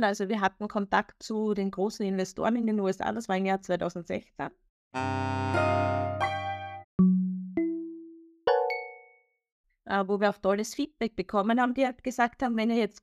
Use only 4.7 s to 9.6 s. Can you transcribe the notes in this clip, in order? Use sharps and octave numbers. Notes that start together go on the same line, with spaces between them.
G2 C3
F4 D#5 F5
G5 C#6 B6
F#3
E4
A#4 B4 C#5 F#5 G#5 A5
C#7